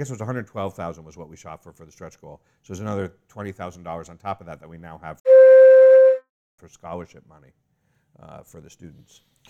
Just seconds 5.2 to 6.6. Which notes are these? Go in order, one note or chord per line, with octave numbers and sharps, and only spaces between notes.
C5